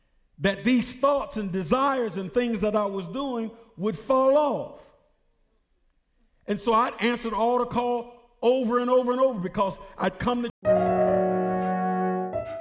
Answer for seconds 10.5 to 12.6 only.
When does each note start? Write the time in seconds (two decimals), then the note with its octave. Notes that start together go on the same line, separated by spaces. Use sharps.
10.65 F#3 A#3 C#4 F#4 D#5
10.75 F5
10.86 E5
10.96 D#5
11.07 D5
12.33 E5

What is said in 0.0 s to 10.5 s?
that these thoughts and desires and things that I was doing would fall off. And so I'd answer altar call over and over and over because I'd come to